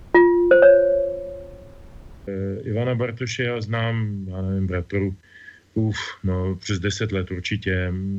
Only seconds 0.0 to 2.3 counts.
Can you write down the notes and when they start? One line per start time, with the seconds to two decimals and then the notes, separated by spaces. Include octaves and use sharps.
0.14 F4
0.51 C5
0.62 C#5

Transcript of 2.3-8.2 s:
Ivana Bartoše já znám, já nevím, bratru, uf, no přes 10 let určitě,